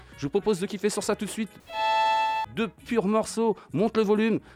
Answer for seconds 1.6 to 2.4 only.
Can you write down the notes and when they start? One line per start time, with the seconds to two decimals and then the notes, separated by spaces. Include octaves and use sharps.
1.71 E5 A5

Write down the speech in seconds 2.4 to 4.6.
Deux purs morceaux. Monte le volume.